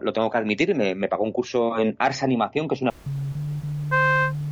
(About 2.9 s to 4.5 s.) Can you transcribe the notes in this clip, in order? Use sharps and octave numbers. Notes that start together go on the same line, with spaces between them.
C#3
D3
D3
C5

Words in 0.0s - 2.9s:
lo tengo que admitir, me, me pagó un curso en Ars Animación, que es una